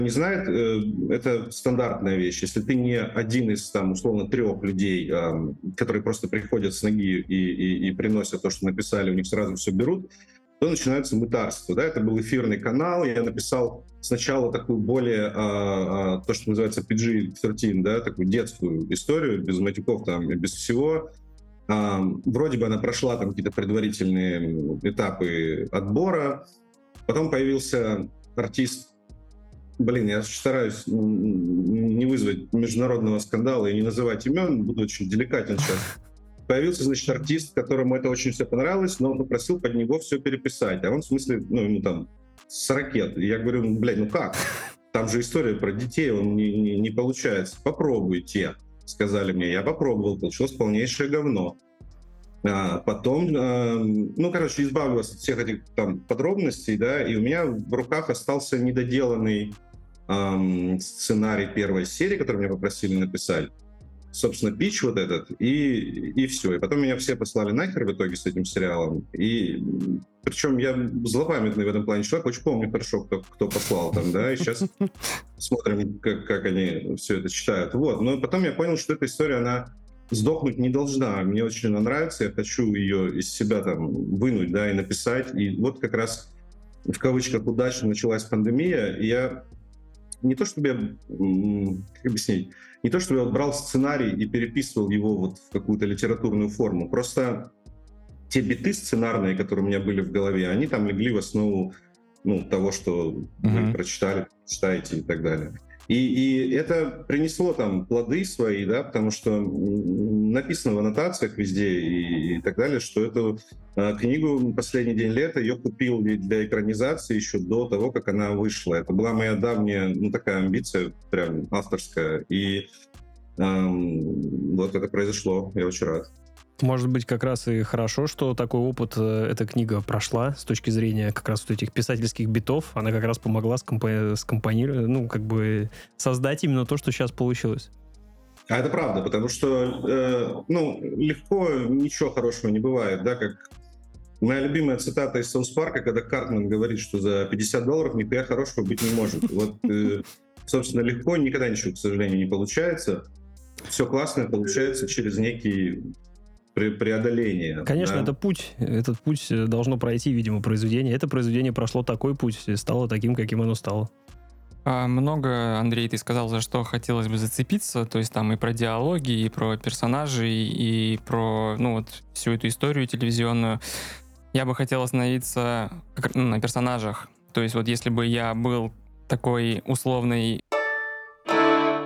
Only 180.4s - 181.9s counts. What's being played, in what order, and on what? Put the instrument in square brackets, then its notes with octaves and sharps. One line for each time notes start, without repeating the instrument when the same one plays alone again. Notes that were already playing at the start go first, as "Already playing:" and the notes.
[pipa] A4 D5
[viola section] D3 E4 [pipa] A3 D#4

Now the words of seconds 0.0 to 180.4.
не знает, э, это стандартная вещь. Если ты не один из, там, условно, трех людей, которые просто приходят с ноги и, и, и приносят то, что написали, у них сразу все берут, то начинается мытарство. Да? Это был эфирный канал, я написал сначала такую более, а, а, то, что называется PG-13, да, такую детскую историю, без матюков там, без всего. А, вроде бы она прошла там какие-то предварительные этапы отбора. Потом появился артист Блин, я стараюсь не вызвать международного скандала и не называть имен, буду очень деликатен сейчас. Появился, значит, артист, которому это очень все понравилось, но он попросил под него все переписать. А он, в смысле, ну, ему там с ракет. И я говорю, ну, блядь, ну как? Там же история про детей, он не, не, не получается. Попробуйте, сказали мне. Я попробовал, получилось полнейшее говно. А потом, э, ну, короче, избавился от всех этих там подробностей, да, и у меня в руках остался недоделанный эм, сценарий первой серии, который меня попросили написать. Собственно, пич вот этот, и, и все. И потом меня все послали нахер в итоге с этим сериалом. И причем я злопамятный в этом плане человек, очень помню хорошо, кто, кто послал там, да, и сейчас смотрим, как, как они все это читают. Вот. Но потом я понял, что эта история, она сдохнуть не должна. Мне очень она нравится, я хочу ее из себя там вынуть, да, и написать. И вот как раз в кавычках удачно началась пандемия, и я не то чтобы я, как объяснить, не то чтобы я брал сценарий и переписывал его вот в какую-то литературную форму, просто те биты сценарные, которые у меня были в голове, они там легли в основу ну, того, что mm-hmm. вы прочитали, читаете и так далее. И, и это принесло там плоды свои, да, потому что написано в аннотациях везде и, и так далее, что эту э, книгу «Последний день лета» ее купил для экранизации еще до того, как она вышла. Это была моя давняя, ну, такая амбиция, прям авторская. И эм, вот это произошло. Я очень рад. Может быть, как раз и хорошо, что такой опыт э, эта книга прошла с точки зрения как раз вот этих писательских битов. Она как раз помогла скомпо- скомпонировать, ну, как бы создать именно то, что сейчас получилось. А это правда, потому что, э, ну, легко ничего хорошего не бывает, да, как моя любимая цитата из Саус Парка, когда Картман говорит, что за 50 долларов нихуя хорошего быть не может. Вот, э, собственно, легко никогда ничего, к сожалению, не получается. Все классное получается через некий преодоления. Конечно, да? это путь. Этот путь должно пройти, видимо, произведение. Это произведение прошло такой путь и стало таким, каким оно стало. А много, Андрей, ты сказал, за что хотелось бы зацепиться, то есть там и про диалоги, и про персонажей, и про, ну вот, всю эту историю телевизионную. Я бы хотел остановиться ну, на персонажах. То есть вот если бы я был такой условный